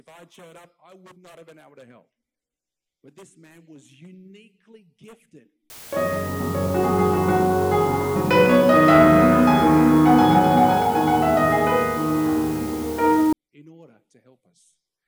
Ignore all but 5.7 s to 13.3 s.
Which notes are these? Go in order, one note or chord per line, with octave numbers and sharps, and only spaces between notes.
C#5
F#2 D#5
F#1
C#3
F#2
F#1 C#5
F#1 F#4
F#2 G#4
F#3 G#4
F#1 F#4
F#3 F#4
F#2
F#1
F#1 G#4
C#3
C#3
F#3
F#3 B4
B3 C#5
B3
D#3 D#5
D#2 E5
F#3
B3
B3
D#2 G#5
D#3
B3
D#3
B3 F#5
F#3 G#5
F#3 F#5
G#5
B3
F#5
E1
G#5
A#3 F#5
D#3 G#5
D#2 F#5
E1 E5
D#2 D#5
A#3 G#4
A#3 B4
A#3
D#3
D#3
D#2
D#2
E1
D#2
A#3
D#4 A#4
D#4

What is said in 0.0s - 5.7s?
If I'd showed up, I would not have been able to help. But this man was uniquely gifted